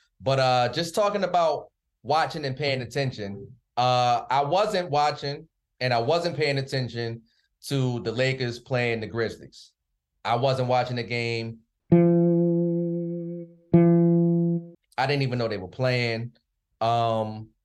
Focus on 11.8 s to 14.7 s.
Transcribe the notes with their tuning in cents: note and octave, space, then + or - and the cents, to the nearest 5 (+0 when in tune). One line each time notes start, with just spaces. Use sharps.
F3 -35
F3 -45